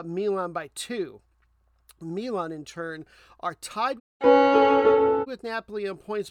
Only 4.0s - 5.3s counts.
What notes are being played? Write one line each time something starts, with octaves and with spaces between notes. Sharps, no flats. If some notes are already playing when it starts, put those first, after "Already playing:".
C#4 B4
A4
A4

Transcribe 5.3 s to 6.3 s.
with Napoli on points,